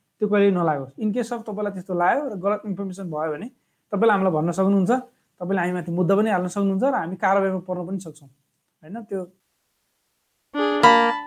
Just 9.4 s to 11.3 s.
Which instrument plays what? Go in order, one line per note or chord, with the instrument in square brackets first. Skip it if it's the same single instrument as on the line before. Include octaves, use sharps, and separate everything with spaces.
[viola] D4 G#4
[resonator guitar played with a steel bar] A#3 [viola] A5 [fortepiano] B5